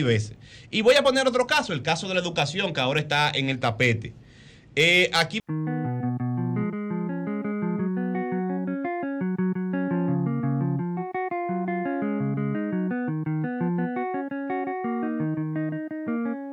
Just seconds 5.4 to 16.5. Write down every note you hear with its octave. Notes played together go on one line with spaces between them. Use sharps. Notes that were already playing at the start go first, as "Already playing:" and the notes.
D#3
B3
B2
B2
B2
F3
G#3
G#3
F3
C#4
G#3
G#3
F3
F#3
B3
F#4
F#3
C#4
C#4
F4
C#4
F#3
F#3
F#3
C#4
F3
C#3
A#3
C#3
F3
F3
F#4
F#4
F4
F#3
F4
C#4
G#3
C#3
G#3
D#4
F#3
B3
D#3
D#3
B3
F3
B3
F#4
C#4
C#4
F#4
F#4
A#3
D#4
D#3
D#3
D#4
D#4
D#4
A#3
C#4